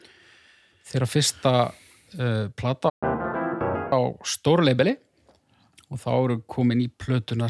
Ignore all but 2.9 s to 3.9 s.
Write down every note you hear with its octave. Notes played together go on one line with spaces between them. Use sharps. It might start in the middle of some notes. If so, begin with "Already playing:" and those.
D#2 C3 E3 G4 B4 C5
F3 A3
E3 F3 C4 E4
F#2 B2 D#3 G4 C#5 E5
G#4 F5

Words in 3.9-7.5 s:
á stóru leibeli og þá eru komin í plötuna